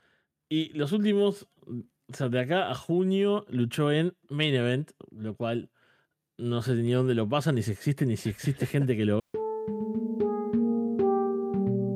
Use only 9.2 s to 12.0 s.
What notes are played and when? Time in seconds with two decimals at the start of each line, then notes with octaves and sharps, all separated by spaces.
9.34 A4
9.68 G#3
9.80 A3
9.95 A#3
10.20 G#4
10.53 A#3
10.99 G4
11.54 G3
11.67 B2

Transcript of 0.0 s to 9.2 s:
Y los últimos, o sea, de acá a junio luchó en Main Event, lo cual no sé ni dónde lo pasan, ni si existe, ni si existe gente que lo